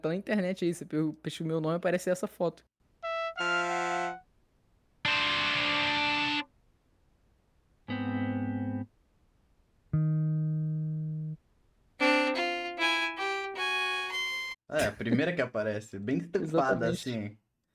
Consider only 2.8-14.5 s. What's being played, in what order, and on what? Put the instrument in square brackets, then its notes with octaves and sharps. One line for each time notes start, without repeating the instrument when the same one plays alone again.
[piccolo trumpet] E5
[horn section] F3 E5 F5 [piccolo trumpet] F6
[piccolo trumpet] F#5
[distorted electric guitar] D4 C5
[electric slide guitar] G#2 B3 C4
[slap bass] D#3
[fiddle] C4 D4
F4
E4 G#5
G4
F#4 G#5
C6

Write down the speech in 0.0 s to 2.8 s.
Tá na internet aí. Você pesquisa o meu nome aparece essa foto.